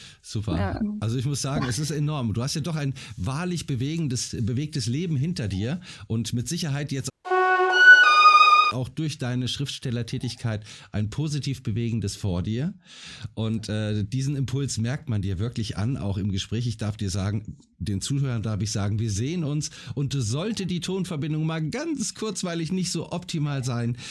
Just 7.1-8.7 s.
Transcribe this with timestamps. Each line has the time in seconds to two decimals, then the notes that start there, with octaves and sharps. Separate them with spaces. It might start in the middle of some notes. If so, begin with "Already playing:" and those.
7.28 F#4
7.73 F#6
8.06 D#6